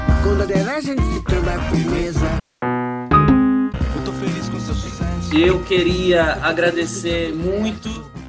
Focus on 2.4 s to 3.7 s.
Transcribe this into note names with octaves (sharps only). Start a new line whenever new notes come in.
B2
D2 G#3 D#6
C4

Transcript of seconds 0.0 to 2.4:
Quando der a gente se tromba firmeza.